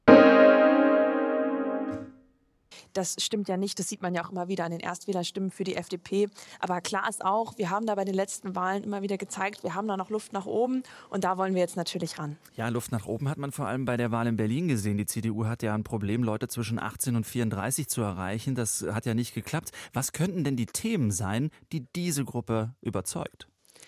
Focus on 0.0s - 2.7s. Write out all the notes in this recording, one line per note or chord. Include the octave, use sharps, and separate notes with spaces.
G#3 C4 C#4 D#4 A#4